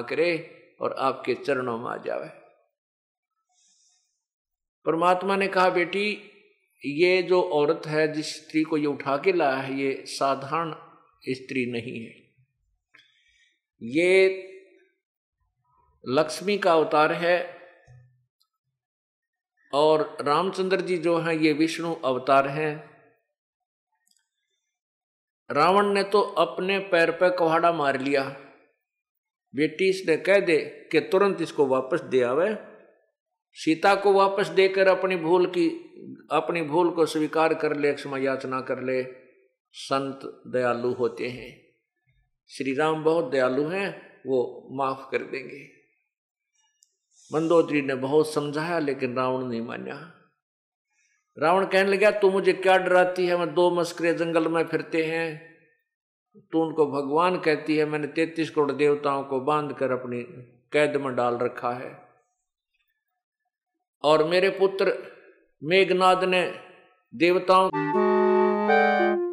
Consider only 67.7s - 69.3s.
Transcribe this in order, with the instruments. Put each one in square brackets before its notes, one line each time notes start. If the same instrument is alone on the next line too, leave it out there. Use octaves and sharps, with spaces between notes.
[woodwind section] D#3 D4 G4 [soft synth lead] A5
[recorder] G#3 [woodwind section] F#4
[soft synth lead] A4 [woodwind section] D5 F#5 G5
[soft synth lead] F4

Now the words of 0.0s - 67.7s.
करे और आपके चरणों में आ जावे। परमात्मा ने कहा, बेटी ये जो औरत है, जिस स्त्री को ये उठा के लाया है, ये साधारण स्त्री नहीं है। ये लक्ष्मी का अवतार है और रामचंद्र जी जो हैं, ये विष्णु अवतार हैं। रावण ने तो अपने पैर पर कुहाड़ा मार लिया। बेटी इसने कह दे कि तुरंत इसको वापस दे आवे। सीता को वापस देकर अपनी भूल की, अपनी भूल को स्वीकार कर ले, क्षमा याचना कर ले। संत दयालु होते हैं। श्री राम बहुत दयालु हैं, वो माफ़ कर देंगे। मंदोदरी ने बहुत समझाया, लेकिन रावण नहीं माना। रावण कहने लगा, तू मुझे क्या डराती है? मैं दो मस्करे जंगल में फिरते हैं। तू उनको भगवान कहती है। मैंने तैतीस करोड़ देवताओं को बाँध कर अपनी कैद में डाल रखा है। और मेरे पुत्र मेघनाद ने देवताओं